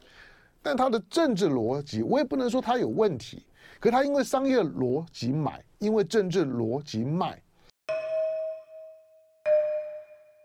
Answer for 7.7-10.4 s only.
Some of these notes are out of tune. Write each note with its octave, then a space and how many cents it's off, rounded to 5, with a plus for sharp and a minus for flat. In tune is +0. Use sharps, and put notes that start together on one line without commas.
D#5 +40
D#5 -40